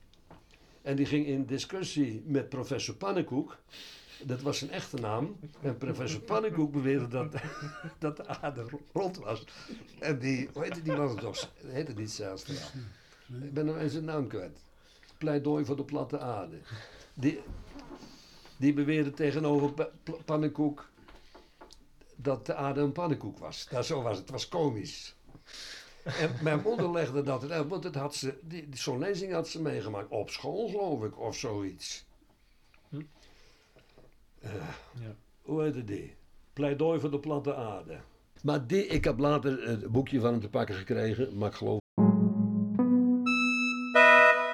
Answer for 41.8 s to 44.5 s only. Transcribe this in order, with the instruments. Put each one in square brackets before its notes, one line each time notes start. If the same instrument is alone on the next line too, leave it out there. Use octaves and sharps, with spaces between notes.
[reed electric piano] A2 F#3 G#3
B3
[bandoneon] E6
B4 D#5 E5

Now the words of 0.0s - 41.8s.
En die ging in discussie met professor Pannenkoek. Dat was zijn echte naam. En professor Pannenkoek beweerde dat, dat de aarde rond was. En die, hoe heette die man toch? Dat heette niet Zijlstra. Ik ben hem eens zijn naam kwijt. Pleidooi voor de platte aarde. Die, die beweerde tegenover Pa- Pa- Pannenkoek dat de aarde een pannenkoek was. Nou, zo was het. Het was komisch. En mijn moeder legde dat uit, want het had ze, die- zo'n lezing had ze meegemaakt. Op school, geloof ik, of zoiets. Hm. Eh, Ja. hoe heette die? Pleidooi voor de platte aarde. Maar die, ik heb later het boekje van hem te pakken gekregen, maar ik geloof